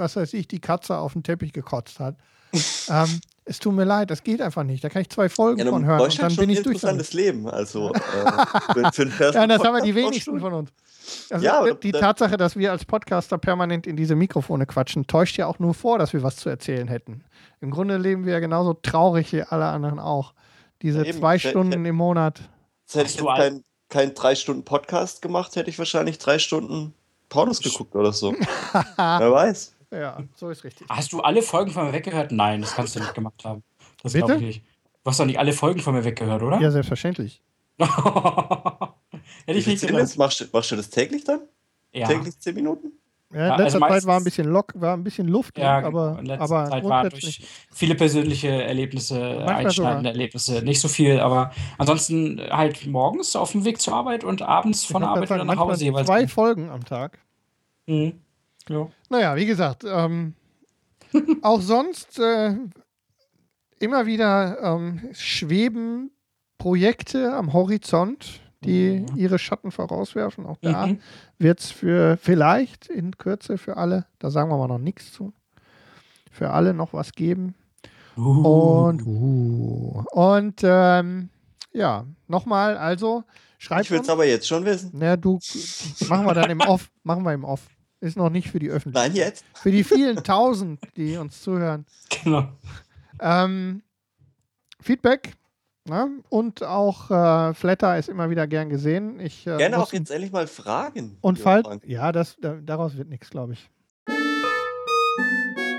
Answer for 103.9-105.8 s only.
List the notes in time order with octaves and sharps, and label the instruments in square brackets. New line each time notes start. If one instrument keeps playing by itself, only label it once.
[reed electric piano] A#3 C#4 D4 [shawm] A4
[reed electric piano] C#2 B4 D#6
[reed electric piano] A#4 [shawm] D#6
[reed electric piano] G3 B3 C4 [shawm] A5
[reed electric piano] B3 F4 F#4 [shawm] C#5